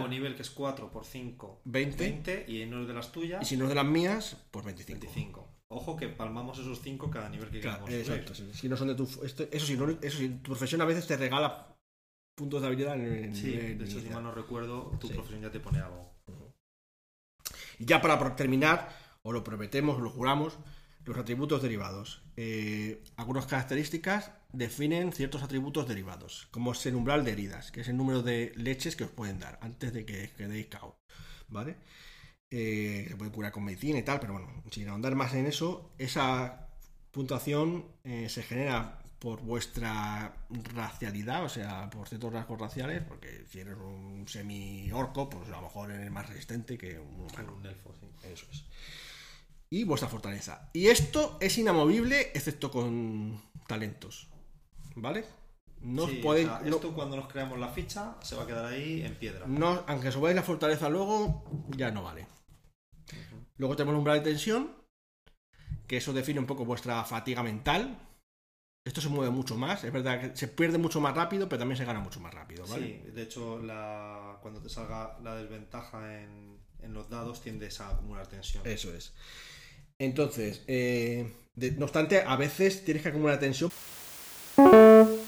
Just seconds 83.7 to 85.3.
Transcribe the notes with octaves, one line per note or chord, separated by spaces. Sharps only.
C#4
F#4
A3